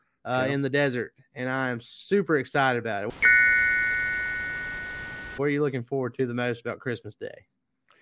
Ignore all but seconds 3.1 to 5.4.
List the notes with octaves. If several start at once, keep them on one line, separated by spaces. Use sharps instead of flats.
F#6 A6 A#6 C7 C#7